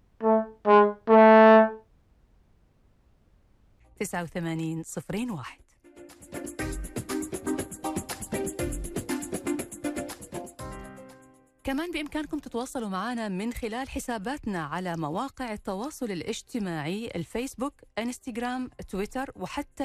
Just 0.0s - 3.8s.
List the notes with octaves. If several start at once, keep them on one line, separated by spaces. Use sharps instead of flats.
A3
G#3
A3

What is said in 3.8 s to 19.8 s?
89 01 كمان بإمكانكم تتواصلوا معنا من خلال حساباتنا على مواقع التواصل الاجتماعي الفيسبوك إنستغرام تويتر وحتى